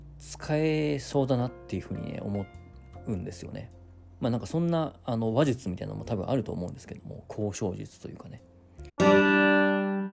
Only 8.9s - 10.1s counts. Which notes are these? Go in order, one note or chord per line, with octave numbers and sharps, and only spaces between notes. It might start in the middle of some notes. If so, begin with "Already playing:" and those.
G3 D4